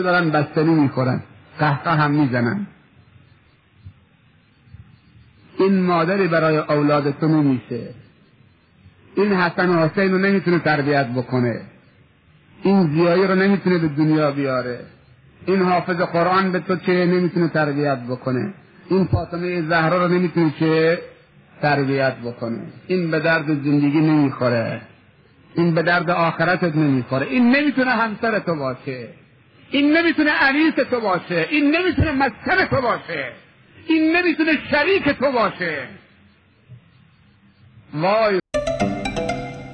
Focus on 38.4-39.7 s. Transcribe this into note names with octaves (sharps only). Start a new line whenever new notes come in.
D5
E5
G2 F5
G5
E3
F5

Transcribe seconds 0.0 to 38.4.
دارن بستنی می‌خورن. قهقه هم می‌زنن. این مادری برای اولاد تو نمیشه. این حسن و حسین رو نمی‌تونه تربیت بکنه. این زیایی رو نمی‌تونه به دنیا بیاره. این حافظ قرآن به تو چه نمی‌تونه تربیت بکنه. این فاطمه زهرا رو نمی‌تونه چه تربیت بکنه. این به درد زندگی نمی‌خوره. این به درد آخرتت نمی‌خوره. این نمی‌تونه همسر تو باشه. این نمی‌تونه انیس تو باشه. این نمی‌تونه مسکن تو باشه. این نمی‌تونه شریک تو باشه. وای